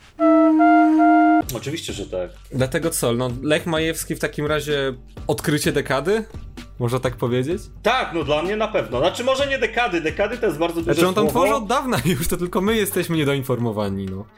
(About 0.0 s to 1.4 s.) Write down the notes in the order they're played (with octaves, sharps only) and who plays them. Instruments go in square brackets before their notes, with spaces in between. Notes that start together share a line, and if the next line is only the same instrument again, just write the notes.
[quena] D#4 [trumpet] E5
[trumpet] F5
F5